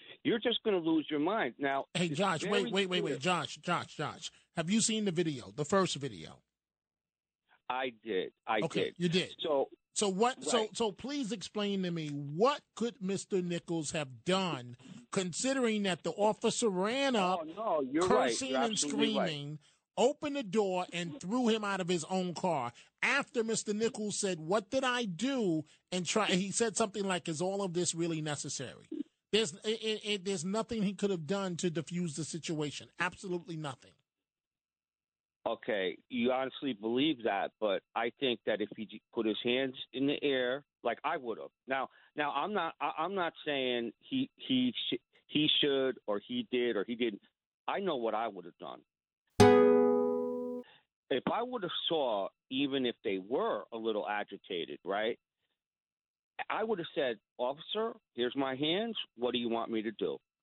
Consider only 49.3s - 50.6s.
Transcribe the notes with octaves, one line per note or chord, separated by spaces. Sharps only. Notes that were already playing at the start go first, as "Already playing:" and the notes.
B3 G#4